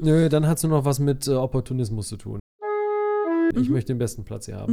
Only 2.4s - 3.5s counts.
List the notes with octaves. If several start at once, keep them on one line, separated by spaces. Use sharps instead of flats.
G#4
E4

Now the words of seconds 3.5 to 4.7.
Mhm. Ich möchte den besten Platz hier haben.